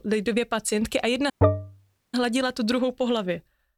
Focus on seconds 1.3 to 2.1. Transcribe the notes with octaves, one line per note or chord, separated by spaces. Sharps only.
G2 D4 A4 D#5 D6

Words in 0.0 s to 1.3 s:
dvě pacientky a jedna